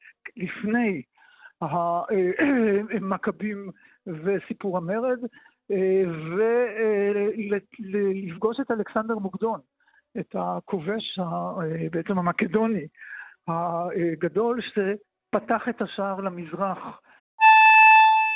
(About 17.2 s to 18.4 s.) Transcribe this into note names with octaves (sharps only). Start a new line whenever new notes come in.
A5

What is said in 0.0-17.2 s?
לפני המכבים וסיפור המרד, ולפגוש את אלכסנדר מוקדון, את הכובש אה, בעצם המקדוני הגדול, שפתח את השער למזרח